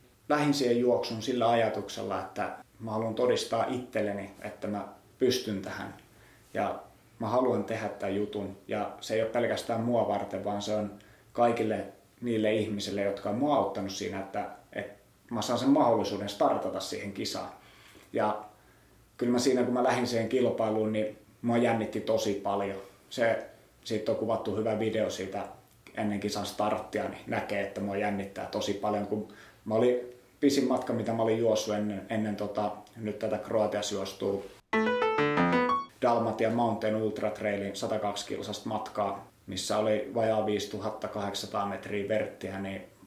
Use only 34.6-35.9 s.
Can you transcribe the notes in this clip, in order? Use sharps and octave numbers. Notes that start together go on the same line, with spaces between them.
A3
B4
A4
D3
F2
B3
C#6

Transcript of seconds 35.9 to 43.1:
Dalmatia Mountain Ultra Trailin 102 kilsasta matkaa, missä oli vajaa 5800 metriä verttiä, niin